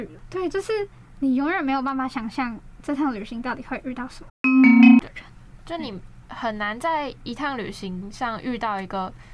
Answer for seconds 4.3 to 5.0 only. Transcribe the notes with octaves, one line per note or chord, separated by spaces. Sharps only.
C4
A#3
C4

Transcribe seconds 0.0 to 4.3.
了，对，就是你永远没有办法想象这趟旅行到底会遇到什么。